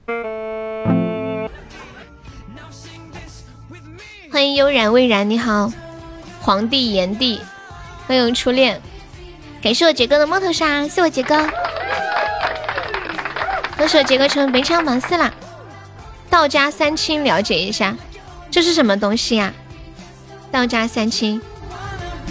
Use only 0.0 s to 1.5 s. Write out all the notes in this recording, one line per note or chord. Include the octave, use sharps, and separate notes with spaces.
A#3
A3
A2 F3 C4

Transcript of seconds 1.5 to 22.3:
欢迎悠然未然，你好，皇帝炎帝，欢迎初恋，感谢我杰哥的摸头杀，谢我杰哥，歌手杰哥成为本场榜四啦！道家三清了解一下，这是什么东西呀？道家三清。